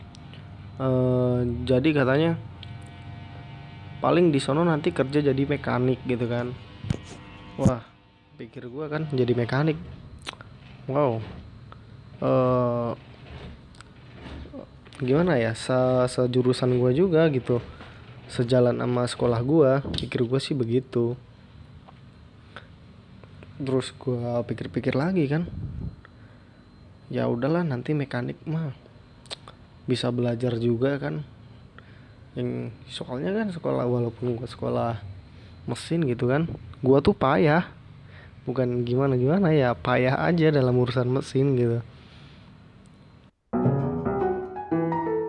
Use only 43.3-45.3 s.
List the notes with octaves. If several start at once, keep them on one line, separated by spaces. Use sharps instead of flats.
B1
C#3
E2
C2
F#4
G#5
E3
A#5
A4